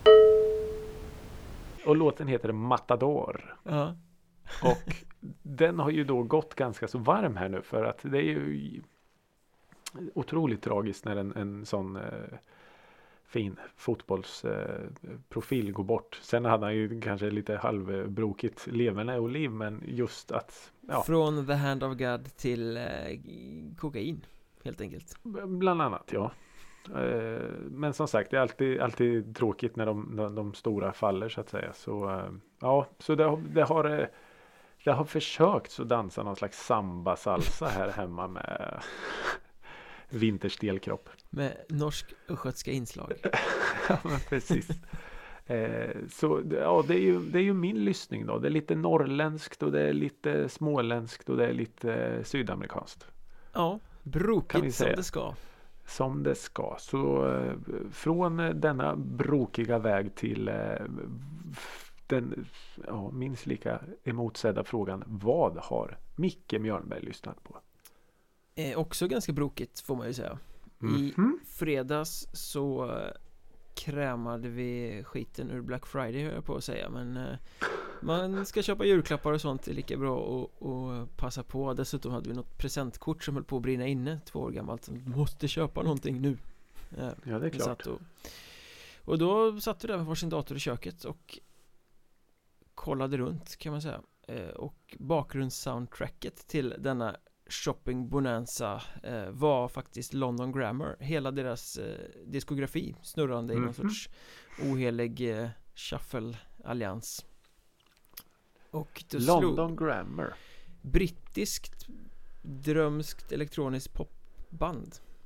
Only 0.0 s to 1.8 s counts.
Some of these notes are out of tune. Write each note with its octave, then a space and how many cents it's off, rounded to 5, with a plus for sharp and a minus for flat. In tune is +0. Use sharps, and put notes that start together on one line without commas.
A4 -30 D#5 +30